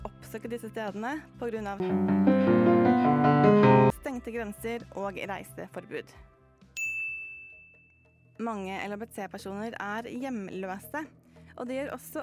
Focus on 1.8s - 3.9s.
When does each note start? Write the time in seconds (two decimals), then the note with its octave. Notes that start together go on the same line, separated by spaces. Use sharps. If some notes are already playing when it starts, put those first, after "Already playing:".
Already playing: F#3
1.90 G2
2.08 G2
2.27 C4
2.47 A#2
2.66 F4
2.85 B3
3.04 D3
3.24 D3
3.44 G#3
3.63 C3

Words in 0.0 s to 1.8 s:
å oppsøke disse stedene pga.